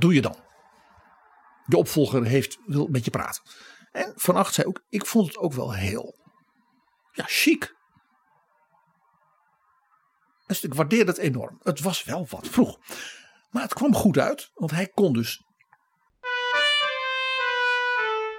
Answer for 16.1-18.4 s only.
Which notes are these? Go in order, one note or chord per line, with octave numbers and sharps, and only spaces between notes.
B4
D5
C5
B4
A4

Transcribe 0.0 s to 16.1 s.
doe je dan. De opvolger heeft, wil met je praten. En Van Acht zei ook, ik vond het ook wel heel ja, chic. Dus ik waardeerde het enorm. Het was wel wat vroeg. Maar het kwam goed uit, want hij kon dus